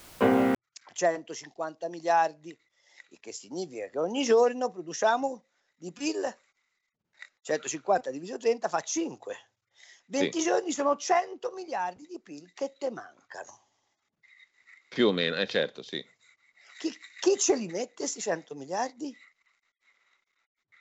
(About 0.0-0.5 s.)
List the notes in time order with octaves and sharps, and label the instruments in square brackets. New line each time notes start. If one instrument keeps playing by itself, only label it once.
[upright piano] C2 A#2 G3 C4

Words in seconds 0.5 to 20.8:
150 miliardi, il che significa che ogni giorno produciamo di PIL 150 diviso 30 fa 5. 20 sì. giorni sono 100 miliardi di PIL che te mancano. Più o meno, eh certo, sì. Chi, chi ce li mette questi 100 miliardi?